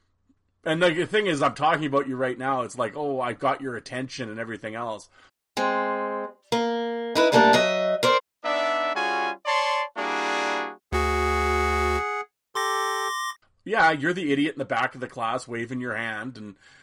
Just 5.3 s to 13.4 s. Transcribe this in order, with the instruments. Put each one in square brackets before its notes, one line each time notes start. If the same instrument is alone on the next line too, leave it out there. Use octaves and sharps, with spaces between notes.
[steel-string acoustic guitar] G#3 C4
A#3
D#4 E4 B4
A#2 G3 A3 A#3 D4 A4
F#3 D#5 E5
A#4 C5 D5
[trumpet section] B3 D4 D#4 D5 E5
G3 C#4 F4 F#4 G#4 G#5
C#5 D5 A5 C6
G3 A#3 D4 E4 F#4 G#4
[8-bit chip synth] D2 F#4 [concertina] G#4 F#5
[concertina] G4 A4 [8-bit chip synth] C6 D6 A#6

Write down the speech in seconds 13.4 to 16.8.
Yeah, you're the idiot in the back of the class waving your hand and